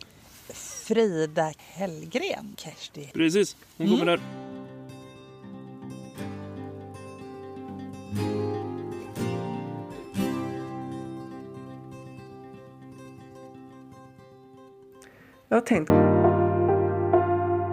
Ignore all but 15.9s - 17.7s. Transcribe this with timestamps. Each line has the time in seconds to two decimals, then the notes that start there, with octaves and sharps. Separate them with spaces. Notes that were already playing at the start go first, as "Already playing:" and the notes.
Already playing: G2 D#3 G3 A#3 D#4 F4
16.24 F4
16.68 G4
17.13 F4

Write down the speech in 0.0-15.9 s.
Frida Hellgren, Kersti. precis, hon kommer där. Jag har tänkt